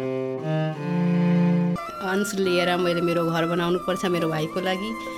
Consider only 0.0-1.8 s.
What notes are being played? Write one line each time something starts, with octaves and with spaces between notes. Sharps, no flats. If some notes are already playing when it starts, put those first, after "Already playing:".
Already playing: C3
D#3
D3 F3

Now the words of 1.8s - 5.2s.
अंश लिएर मैले मेरो घर बनाउनु पर्छ मेरो भाइको लागि।